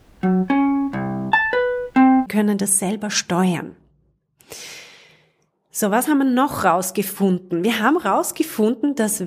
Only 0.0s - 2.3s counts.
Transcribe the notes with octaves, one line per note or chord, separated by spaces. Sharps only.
F#3
C#4
C2
A5
B4
C4